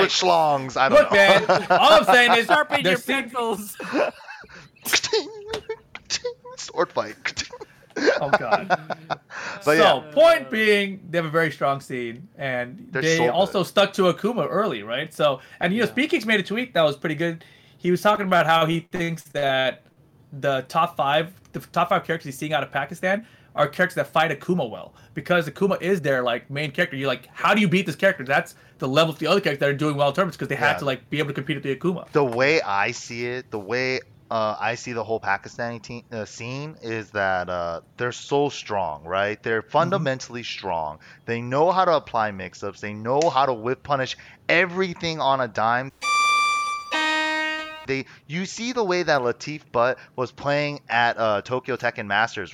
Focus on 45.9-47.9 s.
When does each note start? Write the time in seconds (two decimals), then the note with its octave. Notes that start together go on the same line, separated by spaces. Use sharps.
46.02 D6
46.92 D#4